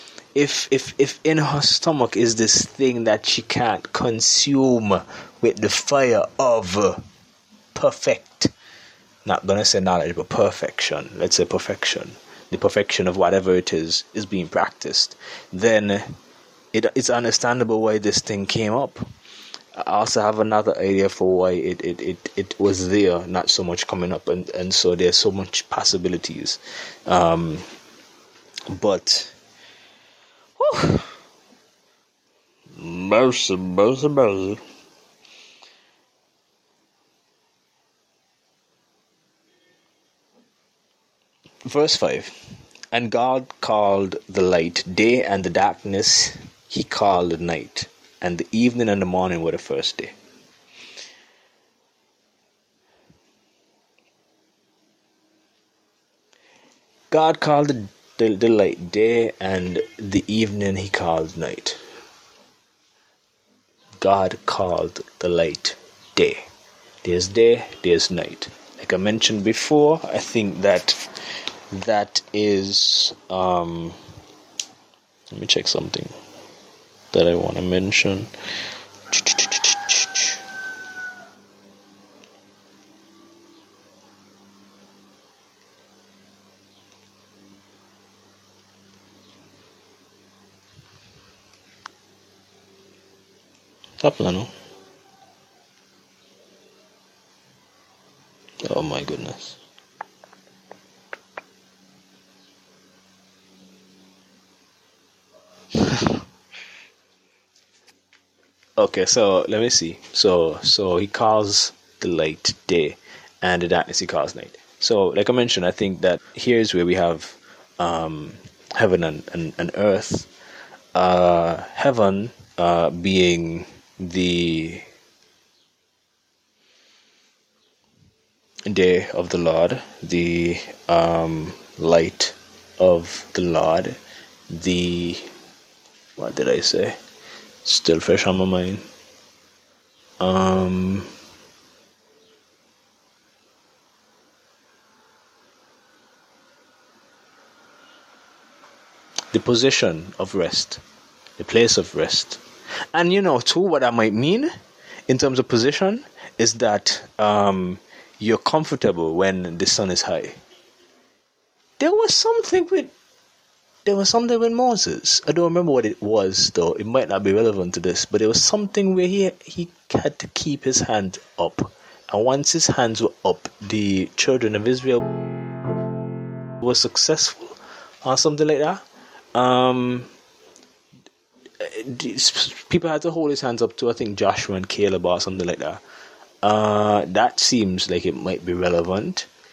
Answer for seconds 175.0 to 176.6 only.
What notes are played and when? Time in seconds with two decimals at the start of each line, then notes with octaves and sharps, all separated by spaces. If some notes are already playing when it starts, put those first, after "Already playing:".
Already playing: C3 F3 A3 G#4
175.64 C3 F3 A3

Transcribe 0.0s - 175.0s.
If if if in her stomach is this thing that she can't consume with the fire of perfect not gonna say knowledge, but perfection. Let's say perfection. The perfection of whatever it is is being practiced. Then it, it's understandable why this thing came up. I also have another idea for why it, it, it, it was there, not so much coming up, and, and so there's so much possibilities. Um, but, whew, mercy, mercy, mercy. Verse 5 And God called the light day, and the darkness he called night, and the evening and the morning were the first day. God called the, the, the light day, and the evening he called night. God called the light day. There's day, there's night. Like I mentioned before, I think that that is um, let me check something that I want to mention. Top Oh my goodness. Okay, so let me see. So so he calls the light day, and the darkness he calls night. So like I mentioned, I think that here's where we have um, heaven and, and, and earth. Uh, heaven uh, being the day of the Lord, the um, light of the Lord, the what did I say? Still fresh on my mind. Um, the position of rest, the place of rest. And you know, too, what that might mean in terms of position is that um, you're comfortable when the sun is high. There was something with there was something with Moses. I don't remember what it was though. It might not be relevant to this, but it was something where he he had to keep his hand up, and once his hands were up, the children of Israel